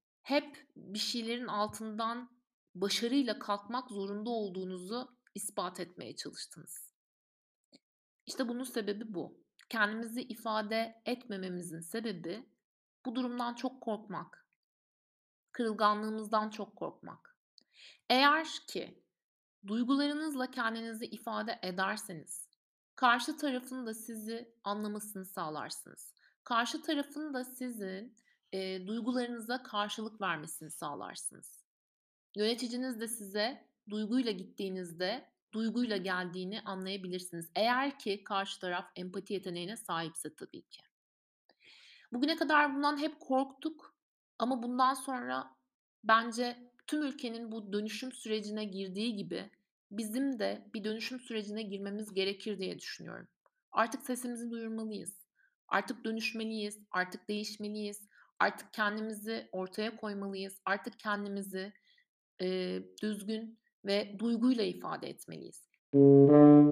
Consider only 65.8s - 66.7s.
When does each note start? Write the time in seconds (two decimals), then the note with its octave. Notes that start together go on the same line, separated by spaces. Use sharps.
65.94 C#3
66.28 D3